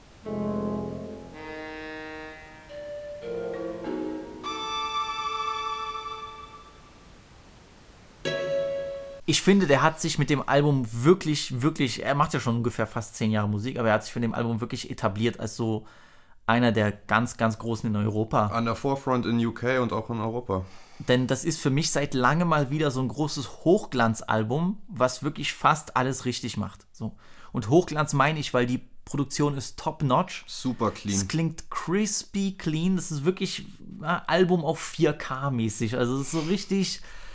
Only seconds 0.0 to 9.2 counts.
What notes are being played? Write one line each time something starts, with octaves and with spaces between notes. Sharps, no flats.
F1 G#3 A3
D#3
D5
A2 F3 A#4
E4 C5
B3 D#4 F#4 G#4
A4 D6
C#5 E5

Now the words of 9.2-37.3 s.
Ich finde, der hat sich mit dem Album wirklich, wirklich, er macht ja schon ungefähr fast zehn Jahre Musik, aber er hat sich mit dem Album wirklich etabliert als so einer der ganz, ganz Großen in Europa. An der Forefront in UK und auch in Europa. Denn das ist für mich seit langem mal wieder so ein großes Hochglanzalbum, was wirklich fast alles richtig macht. So. Und Hochglanz meine ich, weil die Produktion ist top-notch. Super clean. Es klingt crispy clean. Das ist wirklich ein Album auf 4K-mäßig. Also es ist so richtig.